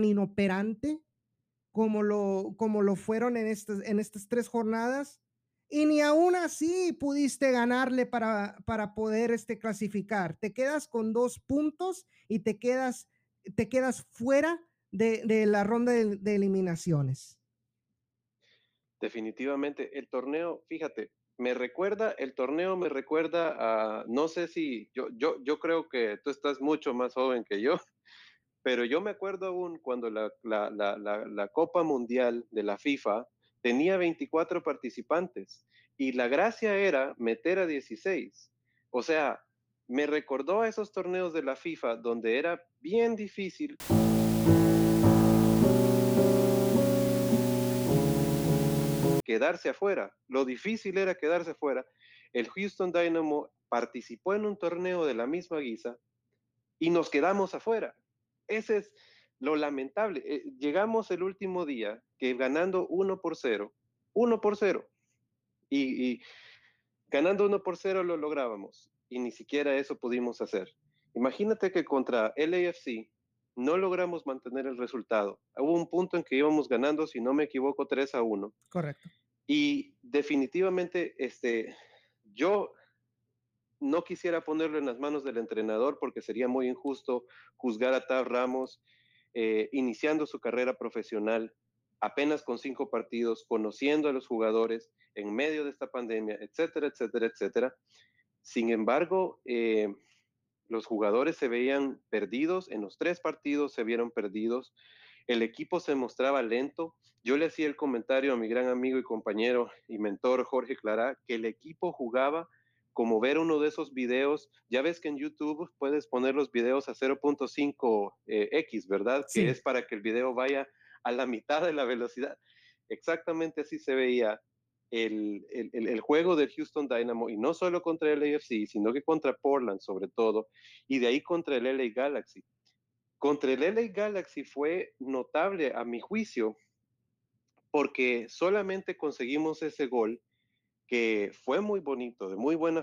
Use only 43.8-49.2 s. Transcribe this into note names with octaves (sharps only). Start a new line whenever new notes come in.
A1 A2 E3
A1 A2 E3
A1 A2 E3
B2 G3 C#4
B2 G3 C#4
B2 G3 C#4
B2 G3 C#4
D2 C#3 E3
D2 C#3 E3
C#3 E3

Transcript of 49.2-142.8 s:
quedarse afuera. Lo difícil era quedarse afuera. El Houston Dynamo participó en un torneo de la misma guisa y nos quedamos afuera. Ese es lo lamentable. Eh, llegamos el último día que ganando 1 por 0, 1 por 0. Y, y ganando 1 por 0 lo lográbamos y ni siquiera eso pudimos hacer. Imagínate que contra LAFC no logramos mantener el resultado. Hubo un punto en que íbamos ganando, si no me equivoco, 3 a 1. Correcto. Y definitivamente, este, yo no quisiera ponerlo en las manos del entrenador porque sería muy injusto juzgar a Tav Ramos eh, iniciando su carrera profesional apenas con cinco partidos, conociendo a los jugadores en medio de esta pandemia, etcétera, etcétera, etcétera. Sin embargo, eh, los jugadores se veían perdidos, en los tres partidos se vieron perdidos. el equipo se mostraba lento. Yo le hacía el comentario a mi gran amigo y compañero y mentor Jorge Clara que el equipo jugaba como ver uno de esos videos. Ya ves que en YouTube puedes poner los videos a 0.5x, eh, ¿verdad? Que es para que el video vaya a la mitad de la velocidad. Exactamente así se veía el, el, juego del Houston Dynamo, y no solo contra el AFC, sino que contra Portland sobre todo, y de ahí contra el LA Galaxy. Contra el LA Galaxy fue notable a mi juicio, porque solamente conseguimos ese gol que fue muy bonito, de muy buena